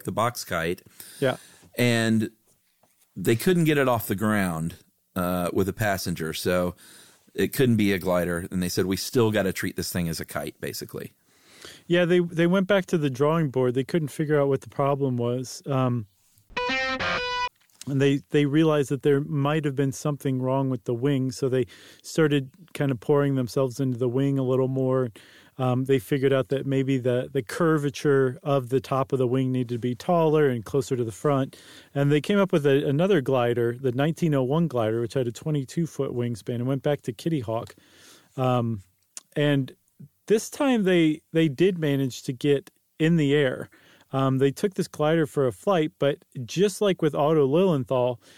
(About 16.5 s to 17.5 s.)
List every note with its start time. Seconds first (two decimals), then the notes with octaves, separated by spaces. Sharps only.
16.57 B4
16.69 C4
17.00 F#2 F3
17.17 B4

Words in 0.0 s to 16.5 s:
the box kite Yeah. and they couldn't get it off the ground uh, with a passenger, so it couldn't be a glider. And they said we still got to treat this thing as a kite, basically. Yeah, they they went back to the drawing board. They couldn't figure out what the problem was, um,